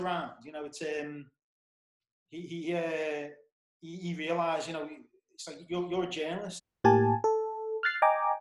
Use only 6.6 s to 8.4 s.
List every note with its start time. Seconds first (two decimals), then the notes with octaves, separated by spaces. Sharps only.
6.84 A2 A#3 G4 G#5 A5
7.24 A4
7.83 F6 F#6 A6 C7
8.02 D#5 G5 G#5 A#5 D6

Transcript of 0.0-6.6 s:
around. You know, it's um, he he, uh, he he realised, you know, it's like you're you're a journalist.